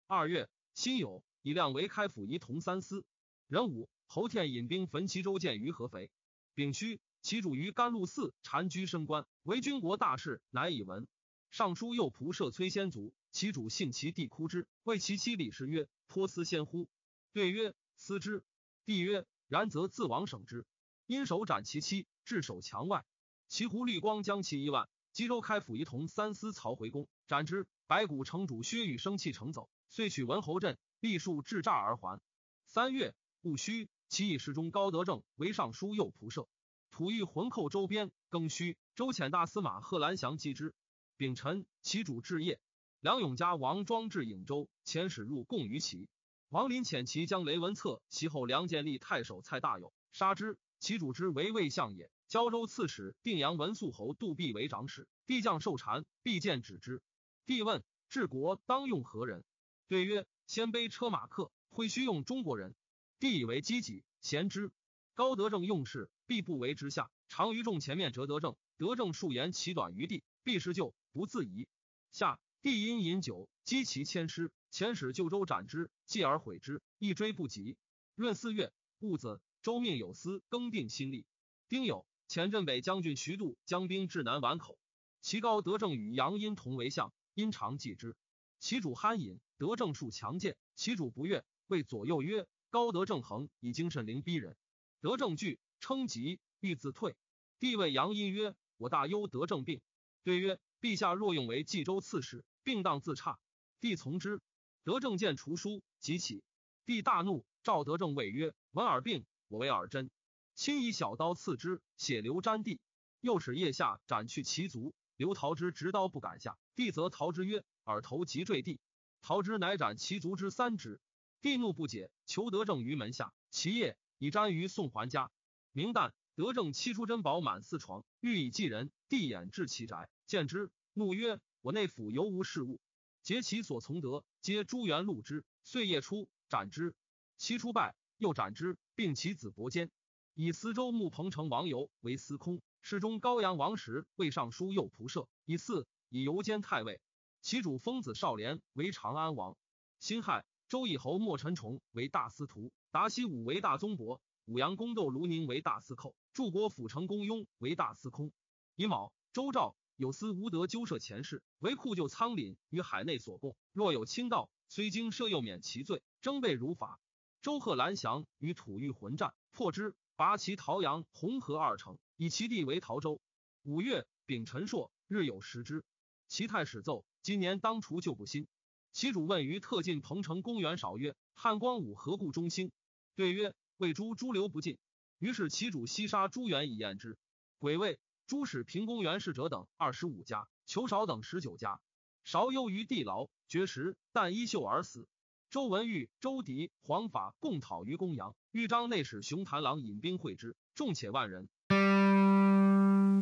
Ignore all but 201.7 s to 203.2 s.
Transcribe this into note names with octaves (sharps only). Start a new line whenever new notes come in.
G3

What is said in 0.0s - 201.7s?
二月辛酉，以亮为开府仪同三司。壬午。侯天引兵焚齐州建于合肥。丙戌，其主于甘露寺禅居升官，为军国大事，乃以闻。尚书右仆射崔先祖，其主信其弟哭之，谓其妻李氏曰：“颇思先乎？”对曰：“思之。”帝曰：“然则自王省之。”因手斩其妻，置守墙外。其胡绿光将其一万。吉州开府仪同三司曹回宫，斩之。白骨城主薛玉生气乘走，遂取文侯镇，立树至诈而还。三月戊戌。其以侍中高德正为尚书右仆射，吐欲浑寇周边。庚戌，周遣大司马贺兰祥击之。丙辰，其主置业。梁永嘉王庄至颍州，遣使入贡于齐。王林遣其将雷文策其后梁建立太守蔡大友，杀之。其主之为魏相也。交州刺史定阳文肃侯杜弼为长史。帝将受禅，必见止之。帝问治国当用何人？对曰：鲜卑车马客，会须用中国人。帝以为积己贤之，高德正用事，必不为之下。常于众前面折德正，德正数言其短于地，必是就不自疑。下帝因饮酒，击其千师，遣使救州斩之，继而毁之，一追不及。闰四月戊子，周命有司更定新历。丁酉，前镇北将军徐度将兵至南宛口，其高德正与杨殷同为相，殷常记之。其主酣饮，德正数强健，其主不悦，谓左右曰。高德正恒以精神凌逼人，德正惧称疾，欲自退。帝谓杨殷曰：“我大忧德正病。”对曰：“陛下若用为冀州刺史，病当自差。”帝从之。德正见厨书，即起。帝大怒，召德正谓曰：“闻耳病，我为耳针。”亲以小刀刺之，血流沾地。又使腋下斩去其足。刘陶之执刀不敢下，帝则陶之曰：“耳头即坠地。”陶之乃斩其足之三指。帝怒不解，求德正于门下。其夜以瞻于宋桓家。明旦，德正七出珍宝满四床，欲以继人。帝眼至其宅，见之，怒曰：“我内府犹无事务。”结其所从德，皆朱元禄之。岁夜出，斩之。其出败，又斩之，并其子伯坚。以司州牧彭城王游为司空，侍中高阳王时为尚书右仆射。以四以游兼太尉。其主封子少年为长安王。辛亥，周以侯莫陈崇为大司徒，达西武为大宗伯，武阳宫窦卢宁为大司寇，柱国府城公雍为大司空。乙卯，周赵有司无德纠涉前事，为库救仓廪于海内所供。若有轻盗，虽经赦，又免其罪，征备如法。周贺兰祥与吐欲混战，破之，拔其陶阳、红河二城，以其地为陶州。五月，丙辰朔，日有食之。其太史奏：今年当除旧不新。其主问于特进彭城公园少曰：汉光武何故中兴？对曰：魏诸诸流不尽。于是其主西杀朱元以验之。癸未。诸使平公元侍者等二十五家，裘少等十九家。韶忧于地牢，绝食，但衣袖而死。周文玉、周迪、黄法共讨于公阳，豫章内史熊谭郎引兵会之，众且万人。